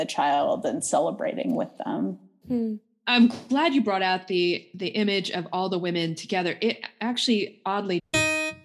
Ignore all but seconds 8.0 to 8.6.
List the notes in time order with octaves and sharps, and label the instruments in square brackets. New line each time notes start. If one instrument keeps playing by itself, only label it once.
[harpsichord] D#4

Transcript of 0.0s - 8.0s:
the child and celebrating with them. Hmm. I'm glad you brought out the the image of all the women together. It actually oddly